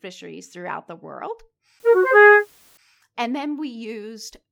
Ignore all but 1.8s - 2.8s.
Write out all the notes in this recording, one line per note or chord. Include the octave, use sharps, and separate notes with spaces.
A#4
F#4
C5
G#4